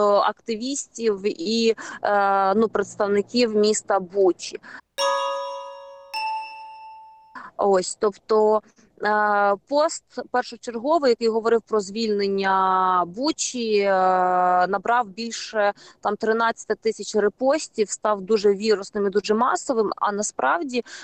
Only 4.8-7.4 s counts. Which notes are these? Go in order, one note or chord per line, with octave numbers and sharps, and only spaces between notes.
C#5 A#5 B5 C#6 D#6
A5 F7